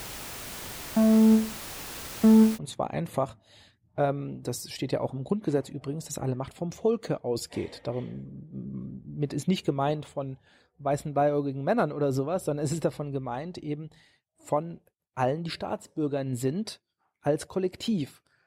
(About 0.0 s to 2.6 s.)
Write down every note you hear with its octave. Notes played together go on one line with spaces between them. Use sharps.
A3
A3